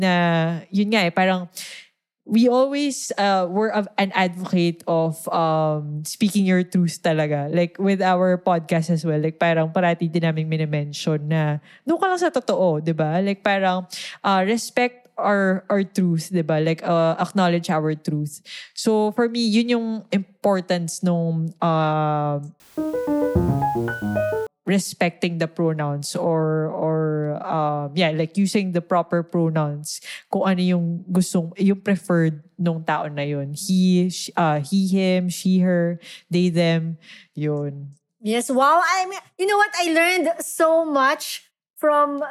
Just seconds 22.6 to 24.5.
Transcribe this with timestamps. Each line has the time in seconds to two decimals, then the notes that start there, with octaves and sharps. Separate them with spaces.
22.77 D#4
22.93 B4
23.07 D4
23.22 B4
23.35 F2
23.48 C#3
23.62 G#5
23.75 A#2
23.88 F#6
24.02 G#2
24.16 D#5
24.32 A4